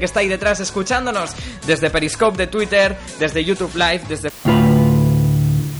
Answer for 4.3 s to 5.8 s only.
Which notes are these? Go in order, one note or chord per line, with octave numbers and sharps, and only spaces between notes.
D2 A2 F4 B4